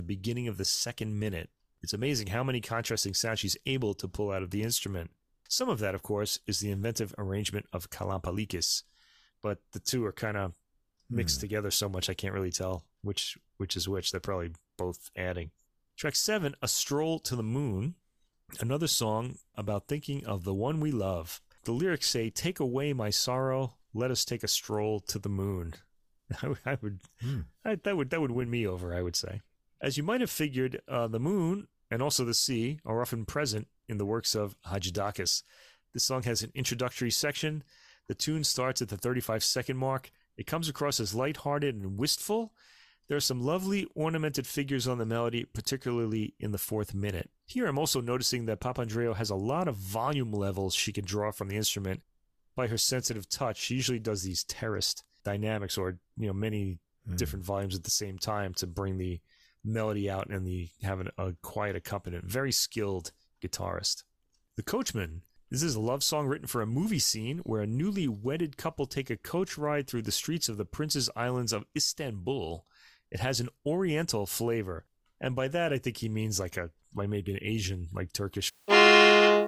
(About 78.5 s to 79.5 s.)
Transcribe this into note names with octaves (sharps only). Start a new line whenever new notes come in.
G#3 F4 F#4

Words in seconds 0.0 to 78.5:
beginning of the second minute. It's amazing how many contrasting sounds she's able to pull out of the instrument. Some of that, of course, is the inventive arrangement of Kalampalikis. But the two are kind of mixed Hmm. together so much I can't really tell which which is which. They're probably both adding. Track seven, A Stroll to the Moon, another song about thinking of the one we love. The lyrics say, Take away my sorrow, let us take a stroll to the moon. I, would- I would, Hmm. I, that would, that would win me over, I would say. As you might have figured, uh, the moon and also the sea are often present in the works of Hadjidakis. This song has an introductory section. The tune starts at the 35 second mark. It comes across as lighthearted and wistful. There are some lovely ornamented figures on the melody, particularly in the fourth minute. Here I'm also noticing that Papandreou has a lot of volume levels she can draw from the instrument by her sensitive touch. She usually does these terraced dynamics or, you know, many Hmm. different volumes at the same time to bring the melody out and the have an, a quiet accompaniment. Very skilled guitarist. The Coachman. This is a love song written for a movie scene where a newly wedded couple take a coach ride through the streets of the Prince's Islands of Istanbul. It has an oriental flavor. And by that, I think he means like a, like maybe an Asian, like Turkish